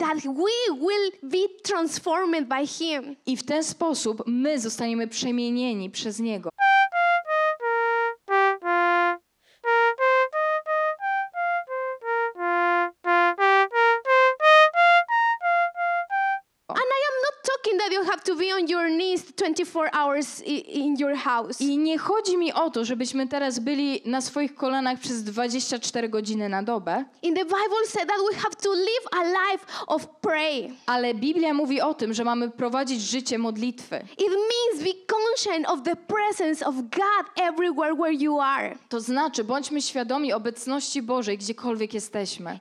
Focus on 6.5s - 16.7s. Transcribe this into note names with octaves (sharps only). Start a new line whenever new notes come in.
G5
F5
D#5
A#4
G4
F4
A#4
C5
D#5
D#5
G5
F5
C5
A#4
F4
F4
G4
A#4
C5
D#5
F5
A#5
F5
F5
G5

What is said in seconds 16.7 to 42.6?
And I am not talking that you have to be on your knees 24 hours in your house. I nie chodzi mi o to, żebyśmy teraz byli na swoich kolanach przez 24 godziny na dobę, In the Bible said that we have to live a life of pray. ale Biblia mówi o tym, że mamy prowadzić życie modlitwy. It means be conscious of the presence of God everywhere where you are. To znaczy, bądźmy świadomi obecności Bożej, gdziekolwiek jesteśmy.